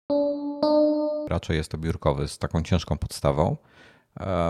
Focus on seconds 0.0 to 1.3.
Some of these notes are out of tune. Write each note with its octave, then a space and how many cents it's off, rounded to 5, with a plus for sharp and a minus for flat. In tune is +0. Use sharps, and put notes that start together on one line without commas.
D4 -35
D4 +45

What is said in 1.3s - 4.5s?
Raczej jest to biurkowy z taką ciężką podstawą.